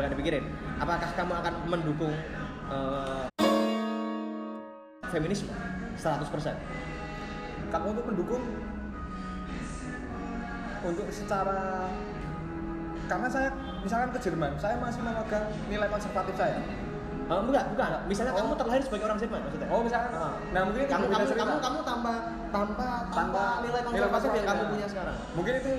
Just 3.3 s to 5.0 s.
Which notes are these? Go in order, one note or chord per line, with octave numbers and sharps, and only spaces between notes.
A3 A#3 D#4 F4 C#5